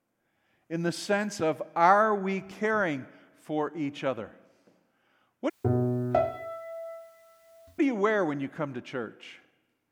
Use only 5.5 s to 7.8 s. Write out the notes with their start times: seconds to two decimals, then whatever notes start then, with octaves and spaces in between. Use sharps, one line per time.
5.64 B2
6.15 E5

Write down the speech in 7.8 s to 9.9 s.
do you wear when you come to church?